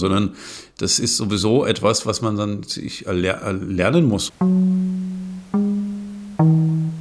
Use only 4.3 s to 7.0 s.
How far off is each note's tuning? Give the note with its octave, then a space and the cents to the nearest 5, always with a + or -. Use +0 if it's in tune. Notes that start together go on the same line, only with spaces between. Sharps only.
F#3 +5
G#3 -35
D#3 +45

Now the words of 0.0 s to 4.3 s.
sondern das ist sowieso etwas, was man dann sich lernen muss